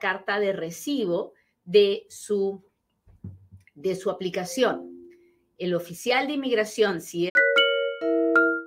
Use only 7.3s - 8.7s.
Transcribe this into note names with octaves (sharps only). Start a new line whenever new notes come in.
A#4 C#5 F#6 B6
F6 C#7 F#7
E4 A#4 E5
F6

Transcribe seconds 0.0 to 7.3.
carta de recibo de su, de su aplicación. El oficial de inmigración, si